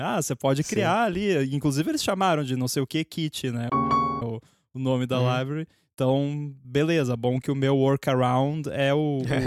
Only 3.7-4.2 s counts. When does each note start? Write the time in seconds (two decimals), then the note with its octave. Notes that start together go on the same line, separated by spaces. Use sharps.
3.71 D#2 C#3 C#6
3.91 C#6